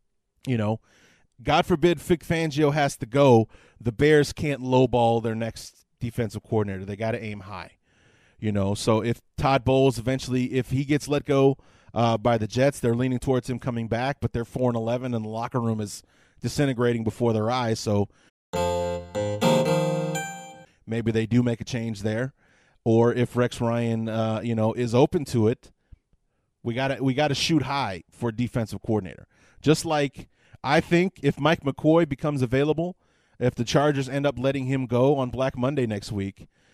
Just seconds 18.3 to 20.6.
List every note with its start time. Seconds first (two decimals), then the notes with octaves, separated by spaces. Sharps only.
18.54 F2 F3
19.15 G#2
19.42 C3 D#3 F3 F#3 G#3 A#3
19.66 D#3 F3
20.15 G5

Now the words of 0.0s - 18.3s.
you know, God forbid Vic Fangio has to go, the Bears can't lowball their next defensive coordinator. They got to aim high. You know, so if Todd Bowles eventually, if he gets let go uh, by the Jets, they're leaning towards him coming back, but they're four and eleven, and the locker room is disintegrating before their eyes. So